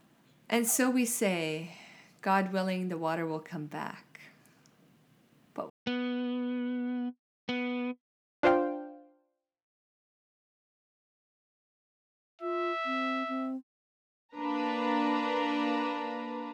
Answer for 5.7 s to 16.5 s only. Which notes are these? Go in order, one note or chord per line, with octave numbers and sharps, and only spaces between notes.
B3
B3
D4 F4 C5 F5 G5
F4 E5
C4
C4
A#3 D4 B4 A#5